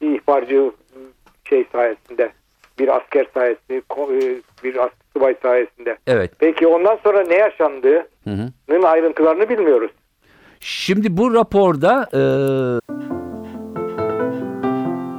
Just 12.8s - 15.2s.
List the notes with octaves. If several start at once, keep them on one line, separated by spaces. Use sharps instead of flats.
C3 D4
F2 F4
A3
A3
F3 A4
A2 A4
A4
C3 B4
G3
C3 G4
F3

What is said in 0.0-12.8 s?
ihbarcı şey sayesinde bir asker sayesinde e, bir subay sayesinde. Evet. Peki ondan sonra ne yaşandığının Hı hı. ayrıntılarını bilmiyoruz. Şimdi bu raporda e,